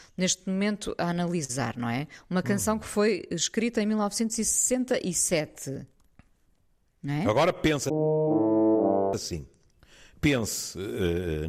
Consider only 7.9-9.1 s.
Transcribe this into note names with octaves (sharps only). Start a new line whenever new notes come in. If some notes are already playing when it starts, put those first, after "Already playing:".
Already playing: D#3
A2
G2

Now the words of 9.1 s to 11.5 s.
assim: pense uh,